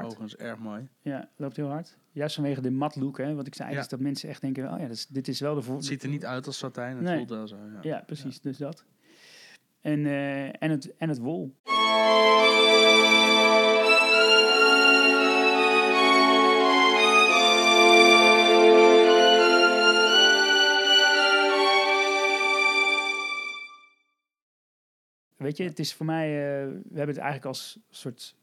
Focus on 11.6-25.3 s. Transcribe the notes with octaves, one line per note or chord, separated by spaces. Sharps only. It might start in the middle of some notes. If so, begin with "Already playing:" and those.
A3 C4 E4 A4 C#6
C6
D6
E6
F6
A3 C#4 F#4 F6
E6
D#6
C#6
C#6
C6
D#6
A3 C4 F4 A4 D6
D6
F#6
F6
F6
D4 G4 F#6
F#6
F6
C#6
D6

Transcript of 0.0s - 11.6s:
Overigens erg mooi. Ja, loopt heel hard. Juist vanwege de mat look, hè. Wat ik zei, is dat mensen echt denken... Oh ja, is, dit is wel de... Voor... Het ziet er niet uit als satijn, het Nee. voelt wel zo. Ja, precies. Dus dat. En, eh, en, het, en het wol.